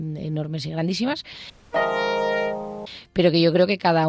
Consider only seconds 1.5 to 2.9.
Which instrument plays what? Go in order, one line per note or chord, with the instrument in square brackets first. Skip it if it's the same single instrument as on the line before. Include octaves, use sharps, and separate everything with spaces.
[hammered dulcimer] D#3 F3 G#3 [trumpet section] A#4 [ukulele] D#5 E5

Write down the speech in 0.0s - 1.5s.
enormes y grandísimas,